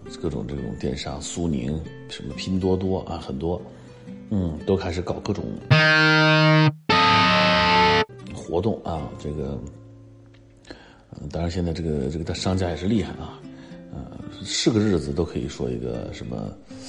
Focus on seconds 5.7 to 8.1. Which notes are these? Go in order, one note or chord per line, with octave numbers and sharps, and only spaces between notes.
D#3
A4 D#5